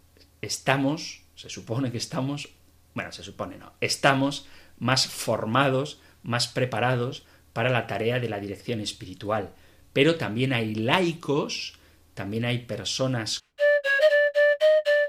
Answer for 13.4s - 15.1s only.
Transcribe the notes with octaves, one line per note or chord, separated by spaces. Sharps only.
D5
C#5
D#5
D5
D5
D#5
D5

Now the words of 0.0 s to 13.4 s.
estamos, se supone que estamos, bueno, se supone no, estamos más formados, más preparados para la tarea de la dirección espiritual. Pero también hay laicos, también hay personas